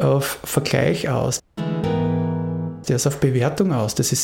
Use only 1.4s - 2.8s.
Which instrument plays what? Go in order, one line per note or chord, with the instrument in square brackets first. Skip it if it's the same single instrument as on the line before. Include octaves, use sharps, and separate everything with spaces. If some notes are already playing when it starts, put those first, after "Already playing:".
[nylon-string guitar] D3 E3 G#3 A3 E4
G#2 E3 B3 A#4 G5